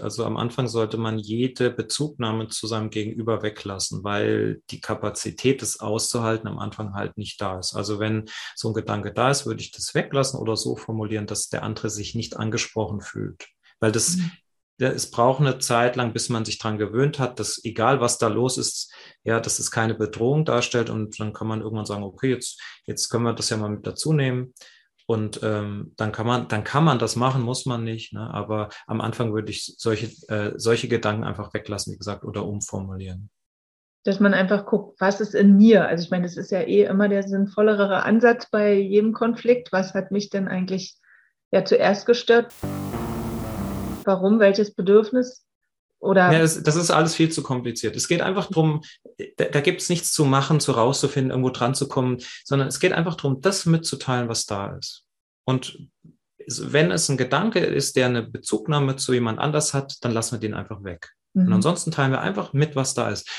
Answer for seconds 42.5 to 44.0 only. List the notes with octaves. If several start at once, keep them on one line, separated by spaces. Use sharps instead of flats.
G2 D3
A1 D2 A#2
F1 A2
F#1 C2 G2